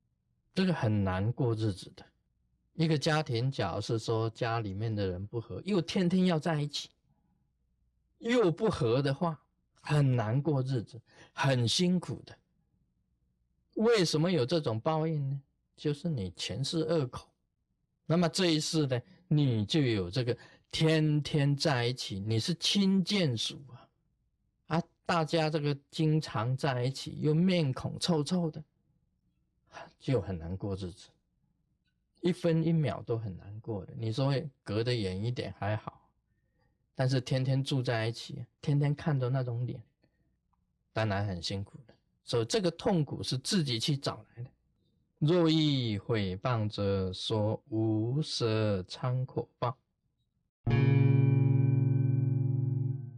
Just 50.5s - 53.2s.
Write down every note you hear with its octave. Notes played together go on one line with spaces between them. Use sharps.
A#2 C#3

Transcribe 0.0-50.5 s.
这个很难过日子的。一个家庭，假如是说家里面的人不和，又天天要在一起，又不和的话，很难过日子，很辛苦的。为什么有这种报应呢？就是你前世恶口，那么这一世呢，你就有这个天天在一起，你是亲眷属啊，啊，大家这个经常在一起，又面孔臭臭的，就很难过日子。一分一秒都很难过的。你说隔得远一点还好，但是天天住在一起，天天看着那种脸，当然很辛苦的。所以这个痛苦是自己去找来的。若意毁谤者，说无舌仓口报。